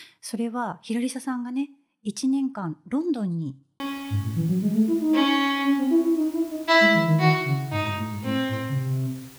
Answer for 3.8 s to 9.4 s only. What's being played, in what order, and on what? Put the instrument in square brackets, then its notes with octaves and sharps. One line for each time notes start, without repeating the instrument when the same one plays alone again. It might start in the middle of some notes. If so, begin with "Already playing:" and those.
Already playing: [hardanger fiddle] C#4
[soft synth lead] G#2
A2
E3
F#3
G#3
A3
E4
D#4
[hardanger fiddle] C#4
[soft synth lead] C#4
C4
E4
E4
D#4
E4
D#4
[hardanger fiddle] E4
[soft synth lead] G#3
E3
D#3
[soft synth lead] D#3 [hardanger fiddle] F#4
[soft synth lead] C#3
[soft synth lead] G#2 [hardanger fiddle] D#4
[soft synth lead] G#2
A2
G#2
[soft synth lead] A2 [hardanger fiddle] C4
[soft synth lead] A2
C#3
C3